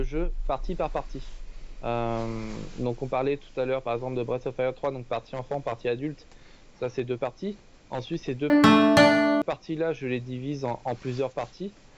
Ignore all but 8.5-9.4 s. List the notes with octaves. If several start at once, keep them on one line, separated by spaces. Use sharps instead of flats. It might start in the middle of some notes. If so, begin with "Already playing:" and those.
Already playing: D4
A3
D4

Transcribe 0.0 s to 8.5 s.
jeu partie par partie. Donc, on parlait tout à l'heure, par exemple, de Breath of Fire 3, donc partie enfant, partie adulte. Ça, c'est deux parties. Ensuite, ces deux